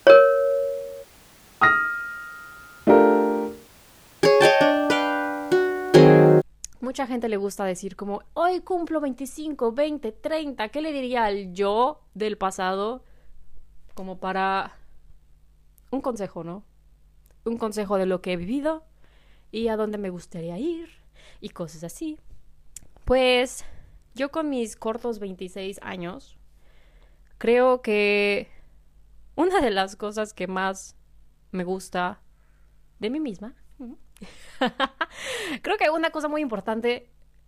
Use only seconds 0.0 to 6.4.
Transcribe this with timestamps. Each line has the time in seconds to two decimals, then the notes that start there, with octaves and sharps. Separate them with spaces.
0.07 A#4 C#5
1.61 D#6 F6 A#6
2.87 A3 D4 F4 G4 A#4
4.23 G#4 C#5
4.40 C#5 D#5 G5 A5
4.61 D4
4.90 B4 F5 G5
5.52 F#4
5.94 D#3 F#3 C4 G#4